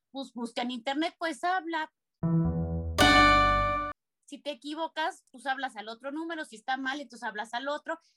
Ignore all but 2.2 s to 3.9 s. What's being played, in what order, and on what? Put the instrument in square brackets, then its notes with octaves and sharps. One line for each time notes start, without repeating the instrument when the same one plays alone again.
[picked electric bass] E3
E2
[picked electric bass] G1 D4 [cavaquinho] D5 F#5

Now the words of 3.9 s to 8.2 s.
Si te equivocas, pues hablas al otro número. Si está mal, entonces hablas al otro